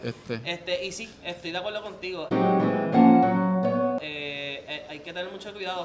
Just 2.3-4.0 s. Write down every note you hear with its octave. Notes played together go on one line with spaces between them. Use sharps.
F#3 G#3 C4 D#4 G4
E3 G#3 C4
F3 A#3 C#4 F#5 A5
F#3
B3 C#5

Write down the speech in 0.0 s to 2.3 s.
Este. Este, y sí, estoy de acuerdo contigo.